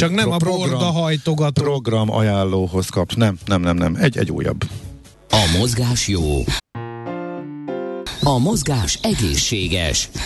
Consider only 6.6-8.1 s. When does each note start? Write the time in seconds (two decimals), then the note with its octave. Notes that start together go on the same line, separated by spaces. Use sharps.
6.75 A#2
7.06 F3 D4 F4
7.37 D3
7.68 G3 C4 F4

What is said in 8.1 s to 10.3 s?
a mozgás egészséges,